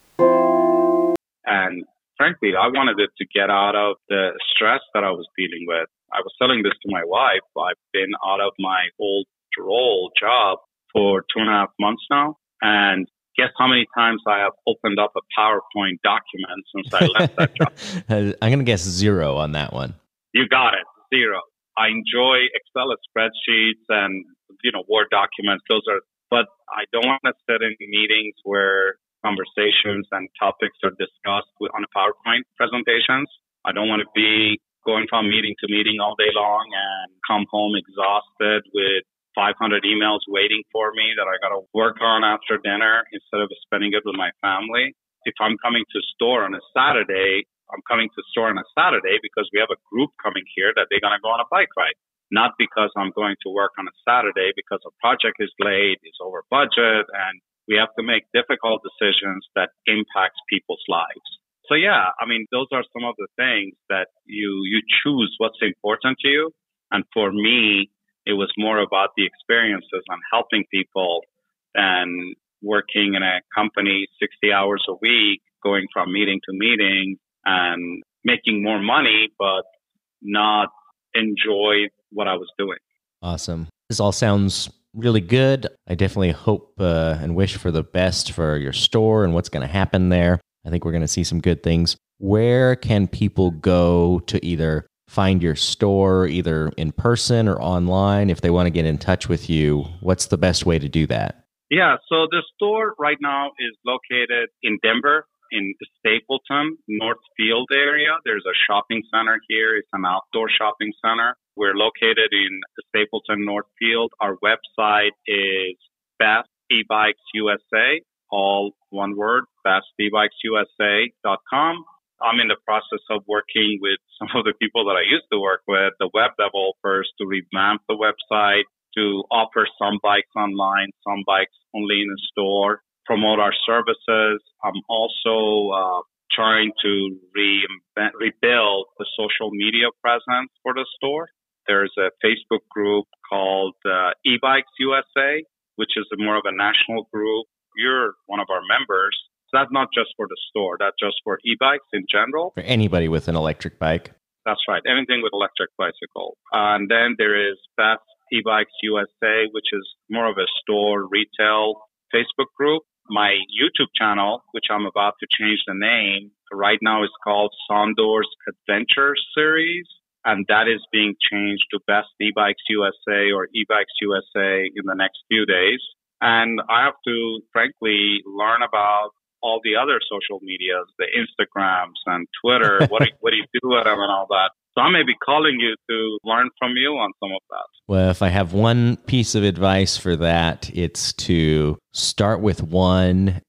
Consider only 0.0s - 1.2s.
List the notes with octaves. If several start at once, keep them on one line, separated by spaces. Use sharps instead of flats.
F3 C4 E4 C5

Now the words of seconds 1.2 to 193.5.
And frankly, I wanted it to get out of the stress that I was dealing with. I was telling this to my wife. I've been out of my old role job for two and a half months now. And guess how many times I have opened up a PowerPoint document since I left that job? I'm going to guess zero on that one. You got it. Zero. I enjoy Excel spreadsheets and, you know, Word documents. Those are, but I don't want to sit in meetings where conversations and topics are discussed on a PowerPoint presentations. I don't want to be going from meeting to meeting all day long and come home exhausted with 500 emails waiting for me that I got to work on after dinner instead of spending it with my family. If I'm coming to store on a Saturday, I'm coming to store on a Saturday because we have a group coming here that they're going to go on a bike ride. Not because I'm going to work on a Saturday because a project is late, it's over budget, and we have to make difficult decisions that impacts people's lives. So yeah, I mean, those are some of the things that you, you choose what's important to you. And for me, it was more about the experiences and helping people than working in a company 60 hours a week, going from meeting to meeting and making more money, but not enjoy what I was doing. Awesome. This all sounds really good. I definitely hope uh, and wish for the best for your store and what's going to happen there. I think we're going to see some good things. Where can people go to either find your store, either in person or online, if they want to get in touch with you? What's the best way to do that? Yeah, so the store right now is located in Denver, in Stapleton Northfield area. There's a shopping center here. It's an outdoor shopping center. We're located in Stapleton Northfield. Our website is Best E-Bikes USA, all one word, bestebikesusa.com. I'm in the process of working with some of the people that I used to work with, the web developers, to revamp the website, to offer some bikes online, some bikes only in the store, promote our services. I'm also uh, trying to rebuild the social media presence for the store. There's a Facebook group called uh, eBikes USA, which is more of a national group. You're one of our members. So that's not just for the store. That's just for e-bikes in general. For anybody with an electric bike. That's right. Anything with electric bicycle. and then there is Best E-Bikes USA, which is more of a store retail Facebook group. My YouTube channel, which I'm about to change the name, right now is called Sondors Adventure Series. And that is being changed to Best E-Bikes USA or E-Bikes USA in the next few days. And I have to frankly learn about all the other social medias, the Instagrams and Twitter. what, do, what do you do with them and all that? So I may be calling you to learn from you on some of that. Well, if I have one piece of advice for that, it's to start with one